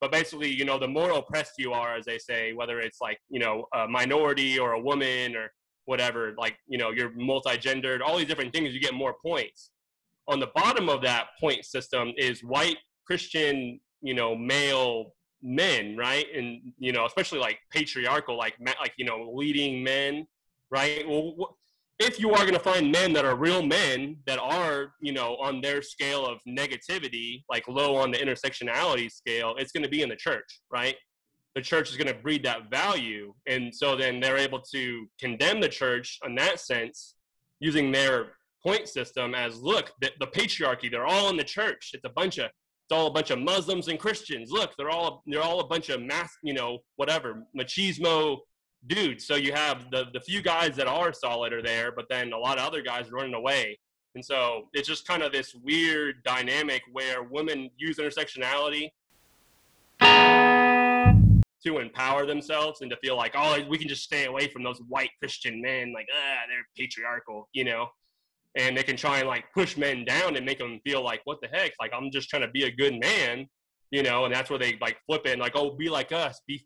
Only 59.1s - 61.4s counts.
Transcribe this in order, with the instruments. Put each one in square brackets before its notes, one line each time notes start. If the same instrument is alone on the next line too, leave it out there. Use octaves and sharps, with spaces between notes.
[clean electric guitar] B3 G#4 A#5
[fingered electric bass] A1 G2